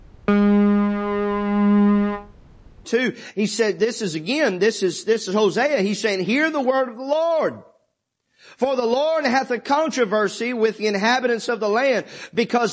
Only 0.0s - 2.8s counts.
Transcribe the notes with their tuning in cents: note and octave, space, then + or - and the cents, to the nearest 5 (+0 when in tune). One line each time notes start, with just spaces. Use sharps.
G#3 -25